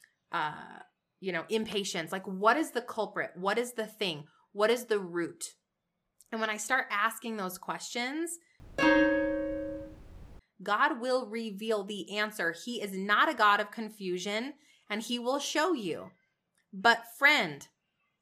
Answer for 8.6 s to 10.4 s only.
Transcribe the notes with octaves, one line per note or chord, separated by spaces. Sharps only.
D#4 C5 C#5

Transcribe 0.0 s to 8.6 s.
uh, you know, impatience? Like, what is the culprit? What is the thing? What is the root? And when I start asking those questions,